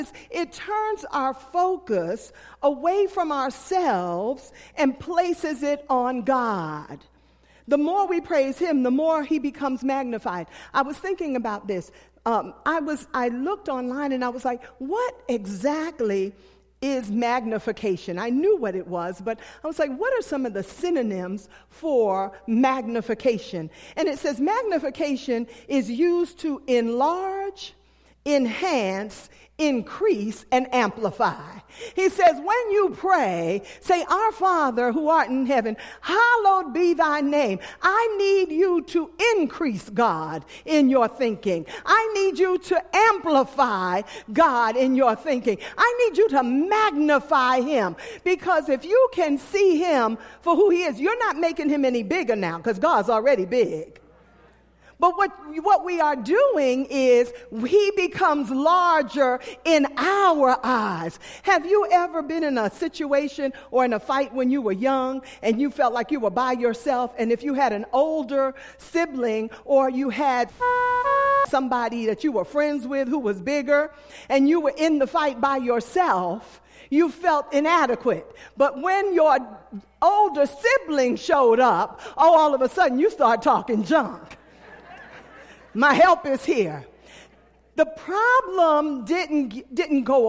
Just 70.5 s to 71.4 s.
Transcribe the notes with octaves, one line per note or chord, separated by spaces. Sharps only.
B4
C#5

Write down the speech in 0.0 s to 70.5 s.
is it turns our focus away from ourselves and places it on God. The more we praise him, the more he becomes magnified. I was thinking about this. Um, I was, I looked online and I was like, what exactly is magnification. I knew what it was, but I was like, what are some of the synonyms for magnification? And it says magnification is used to enlarge, enhance, increase, and amplify. He says, when you pray, say, Our Father who art in heaven, hallowed be thy name. I need you to increase God in your thinking. I need you to amplify God in your thinking. I need you to magnify him because if you can see him for who he is, you're not making him any bigger now because God's already big. But what, what we are doing is he becomes larger in our eyes. Have you ever been in a situation or in a fight when you were young and you felt like you were by yourself? And if you had an older sibling or you had